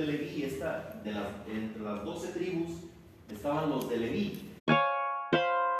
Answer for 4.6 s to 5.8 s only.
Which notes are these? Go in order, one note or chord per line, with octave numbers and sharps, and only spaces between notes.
C#5 F5 G#5 C#6
C5 F5 B5